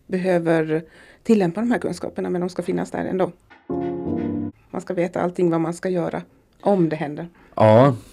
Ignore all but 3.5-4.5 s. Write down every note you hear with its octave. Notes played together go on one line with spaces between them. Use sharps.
C#3 F3 C#4 F4
G2 E3 A#3 E4